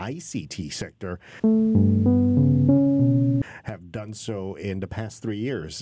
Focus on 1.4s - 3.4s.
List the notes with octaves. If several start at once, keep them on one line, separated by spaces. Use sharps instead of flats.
A3
G2
B3
C#3
C#4
B2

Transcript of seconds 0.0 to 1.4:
ICT sector